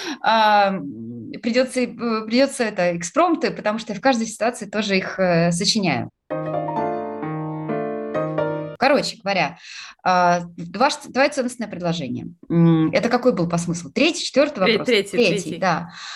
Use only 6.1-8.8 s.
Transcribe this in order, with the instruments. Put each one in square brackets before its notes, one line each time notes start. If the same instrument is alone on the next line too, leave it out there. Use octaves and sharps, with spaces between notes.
[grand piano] D#3 [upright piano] C5 D#5
[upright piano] D#5
D5 F5
A#5
[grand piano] A3 D4 F4 [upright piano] F5 A5
[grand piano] D#3
A3 D4 F4
[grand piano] D#3 [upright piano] C5 D#5
[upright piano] A#4 D5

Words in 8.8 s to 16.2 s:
Короче говоря, а, два, твое ценностное предложение. Это какой был по смыслу? Третий, четвертый вопрос? Третий, третий, третий. да.